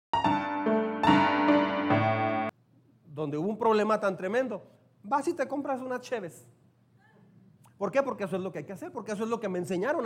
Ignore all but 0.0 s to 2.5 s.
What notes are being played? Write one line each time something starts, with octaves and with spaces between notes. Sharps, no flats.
A#5
G2 A5
A3
A5
G2 A#5
D4
A2